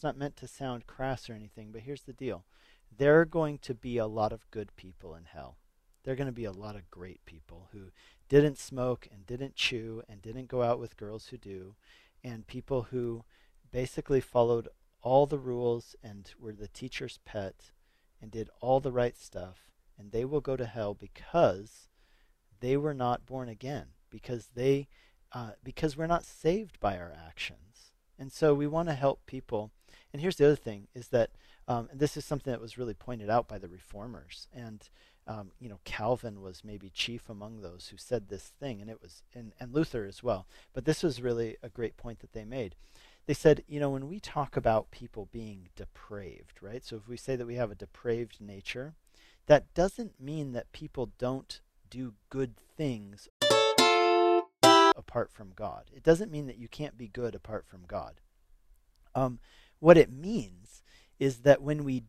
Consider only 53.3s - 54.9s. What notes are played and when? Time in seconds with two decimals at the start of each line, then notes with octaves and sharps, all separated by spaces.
53.42 D5
53.50 A4 C#5
53.78 F4 A4
54.63 E4 G4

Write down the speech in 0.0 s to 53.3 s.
not meant to sound crass or anything, but here's the deal. There are going to be a lot of good people in hell. There are going to be a lot of great people who didn't smoke and didn't chew and didn't go out with girls who do, and people who basically followed all the rules and were the teacher's pet and did all the right stuff, and they will go to hell because they were not born again, because they uh, because we're not saved by our actions. And so we want to help people. And here's the other thing: is that um, this is something that was really pointed out by the reformers, and um, you know Calvin was maybe chief among those who said this thing, and it was and, and Luther as well. But this was really a great point that they made they said, you know, when we talk about people being depraved, right? So if we say that we have a depraved nature, that doesn't mean that people don't do good things